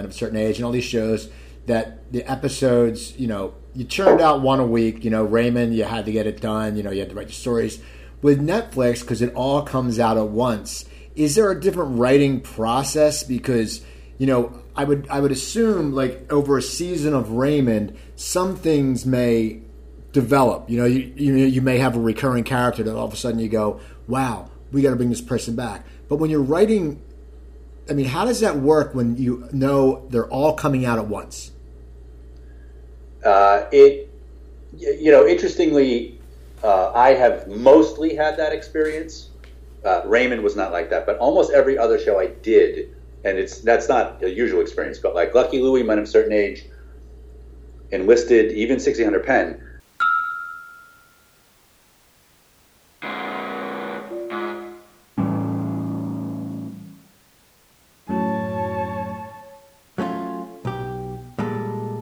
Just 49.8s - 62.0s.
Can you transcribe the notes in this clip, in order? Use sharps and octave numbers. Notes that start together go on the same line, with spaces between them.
E6 F6
D3 G#3
F4 D5
G#2
A2 E3 G3 C#4
F#2 A2 F#3 C#5 A5
F#3 A3 C#4 F4
B1 G4
A#2 G3 G#3 A4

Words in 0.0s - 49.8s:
a certain age and all these shows that the episodes, you know, you churned out one a week. You know, Raymond, you had to get it done. You know, you had to write the stories. With Netflix, because it all comes out at once is there a different writing process? Because you know, I would I would assume like over a season of Raymond, some things may develop. You know, you you, you may have a recurring character that all of a sudden you go, wow, we got to bring this person back. But when you're writing, I mean, how does that work when you know they're all coming out at once? Uh, it, you know, interestingly, uh, I have mostly had that experience. Uh, Raymond was not like that, but almost every other show I did, and it's that's not a usual experience, but like Lucky Louie, when I'm a certain age, enlisted, even 1600 Penn,